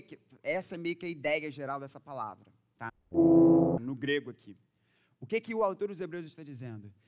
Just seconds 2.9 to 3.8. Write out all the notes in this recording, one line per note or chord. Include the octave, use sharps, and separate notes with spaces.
F2 C#3 E3 E4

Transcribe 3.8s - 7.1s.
no grego aqui. O que, que o autor dos Hebreus está dizendo?